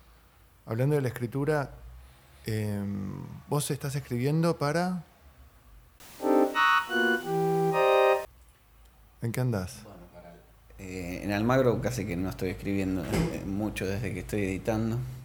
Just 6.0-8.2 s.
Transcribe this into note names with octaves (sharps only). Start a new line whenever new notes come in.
C4 D4 D#4 G4 A4
A#5 C#6 D#6 E6 F#6 A#6
A#3 B3 F4 F#4 F#6
E3 G4
G4 C5 D5 D#5 A#5 D#6